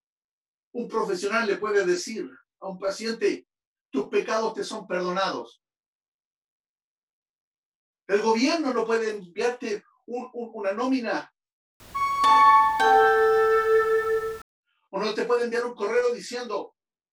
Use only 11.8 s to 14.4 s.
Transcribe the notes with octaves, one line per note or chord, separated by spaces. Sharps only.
C#6
A5
A4 G5